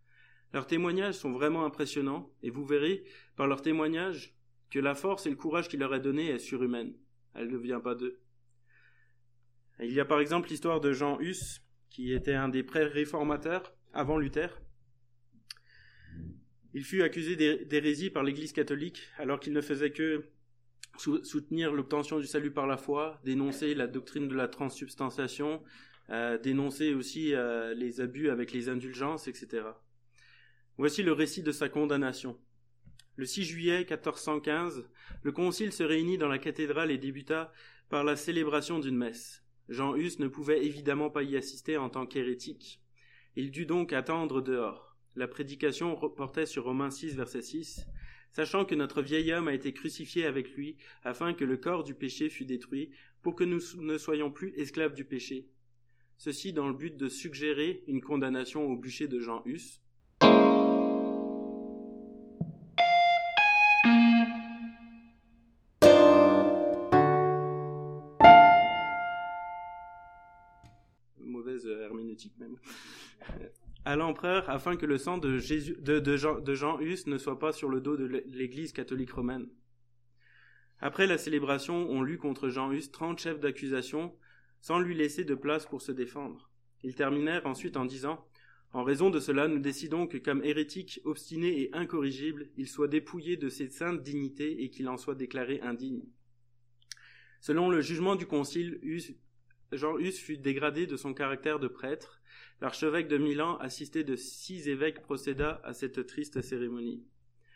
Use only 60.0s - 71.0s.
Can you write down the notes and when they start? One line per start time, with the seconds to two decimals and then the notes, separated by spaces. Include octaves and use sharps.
60.21 G#3 A#3 C#4 E4 C5
62.80 F5
63.38 G#5
63.85 A#3
65.82 G2 D4 D#4 F4 C5 D5
66.92 D3 F#4
68.20 F5 A5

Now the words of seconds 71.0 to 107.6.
mauvaise herméneutique même, à l'empereur, afin que le sang de, Jésus, de, Jean, de Jean Hus ne soit pas sur le dos de l'Église catholique romaine. Après la célébration, on lut contre Jean Hus trente chefs d'accusation, sans lui laisser de place pour se défendre. Ils terminèrent ensuite en disant en raison de cela, nous décidons que comme hérétique, obstiné et incorrigible, il soit dépouillé de ses saintes dignités et qu'il en soit déclaré indigne. Selon le jugement du concile, Jean Hus fut dégradé de son caractère de prêtre. L'archevêque de Milan, assisté de six évêques, procéda à cette triste cérémonie.